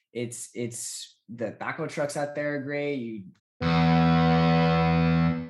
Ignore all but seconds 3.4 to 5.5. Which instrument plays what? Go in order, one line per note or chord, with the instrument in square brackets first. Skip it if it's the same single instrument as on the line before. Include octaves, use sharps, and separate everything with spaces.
[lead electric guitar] E2 [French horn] B3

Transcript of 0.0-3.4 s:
it's it's the taco trucks out there are great. You